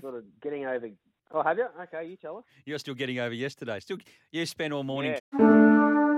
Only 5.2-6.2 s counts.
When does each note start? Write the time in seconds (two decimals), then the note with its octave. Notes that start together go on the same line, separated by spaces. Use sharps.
5.33 C#4
5.39 A3 D4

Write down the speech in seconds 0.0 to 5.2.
Sort of getting over. Oh, have you? Okay, you tell us. You're still getting over yesterday. Still, you spent all morning Yeah.